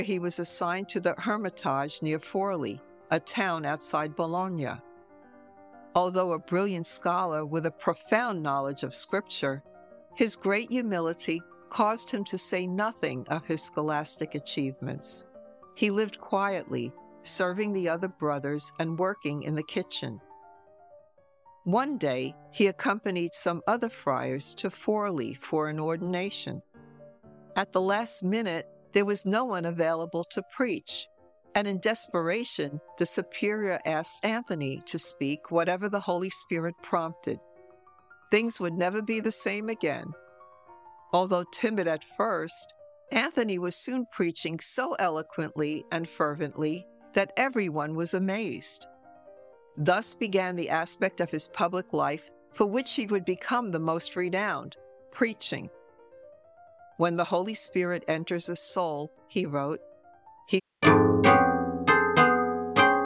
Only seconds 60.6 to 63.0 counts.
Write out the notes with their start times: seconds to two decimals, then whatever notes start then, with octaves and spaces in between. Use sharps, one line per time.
60.83 F2 G#2 D5
61.24 B3 C#4 G4 G#4 C5 C#5
61.87 G#4 A4 C5
62.16 B3 G#4 C5
62.76 C#4 G#4 C5 G5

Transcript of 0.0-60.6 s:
he was assigned to the Hermitage near Forli, a town outside Bologna. Although a brilliant scholar with a profound knowledge of Scripture, his great humility caused him to say nothing of his scholastic achievements. He lived quietly, serving the other brothers and working in the kitchen. One day, he accompanied some other friars to Forli for an ordination. At the last minute, there was no one available to preach, and in desperation, the superior asked Anthony to speak whatever the Holy Spirit prompted. Things would never be the same again. Although timid at first, Anthony was soon preaching so eloquently and fervently that everyone was amazed. Thus began the aspect of his public life for which he would become the most renowned preaching. When the Holy Spirit enters a soul, he wrote, he